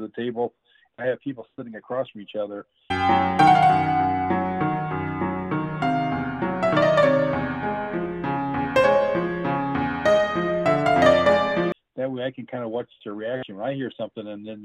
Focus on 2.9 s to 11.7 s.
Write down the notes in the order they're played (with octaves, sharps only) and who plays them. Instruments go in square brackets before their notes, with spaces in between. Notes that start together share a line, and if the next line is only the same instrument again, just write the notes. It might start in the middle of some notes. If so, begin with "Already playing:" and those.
Already playing: [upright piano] F#2 G5
F#3
D#3 G5
F#5
F5
F#5
F#2
F#2
F#3
D#3
F#2
F#3
D#3
C3 F5
E2
F#3
E5
D#3 D5
D#5
D5
C3 C#5
E2
G#3
F3
C#3
E2
C5
G#3 C#5
F3
C#3
E2
G#3 D#5
F3
D3 E5
F5
F2
D#5
D5
G#3 D5
F3